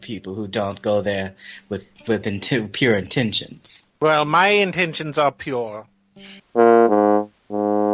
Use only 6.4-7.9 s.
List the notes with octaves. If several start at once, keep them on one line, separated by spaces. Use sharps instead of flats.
A#2
G#2
G#2